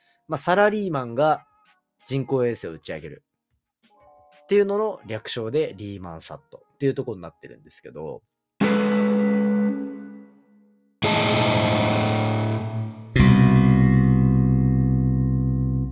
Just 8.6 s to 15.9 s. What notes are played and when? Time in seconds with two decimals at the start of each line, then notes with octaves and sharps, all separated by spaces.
8.61 G#3 C#4 G#4 A4 B4
11.04 A2 G#4 D#5 A5
13.16 C2 B2